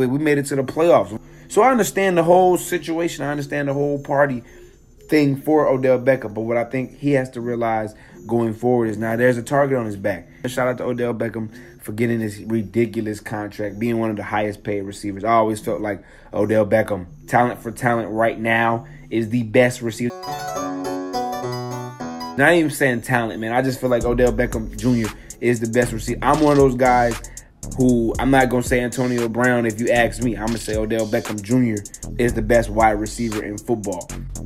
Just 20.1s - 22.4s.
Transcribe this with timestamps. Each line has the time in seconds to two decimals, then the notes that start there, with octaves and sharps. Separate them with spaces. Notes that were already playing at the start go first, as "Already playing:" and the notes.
Already playing: F#3
20.23 B5
20.27 D3 A5
20.39 F#5
20.48 E5
20.55 F#2 D5
20.84 F#2 A4
21.13 B3 B4
21.33 D5
21.43 B2
21.52 B5
21.71 D4
22.00 E2
22.20 B5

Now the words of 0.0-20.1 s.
We made it to the playoffs. So I understand the whole situation. I understand the whole party thing for Odell Beckham. But what I think he has to realize going forward is now there's a target on his back. Shout out to Odell Beckham for getting this ridiculous contract, being one of the highest paid receivers. I always felt like Odell Beckham, talent for talent right now, is the best receiver.